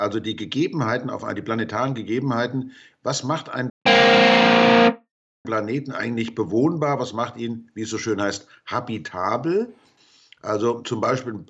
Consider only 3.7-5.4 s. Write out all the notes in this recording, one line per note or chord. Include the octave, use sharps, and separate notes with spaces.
A#3 C4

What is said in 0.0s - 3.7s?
also die Gegebenheiten, auf die planetaren Gegebenheiten, was macht einen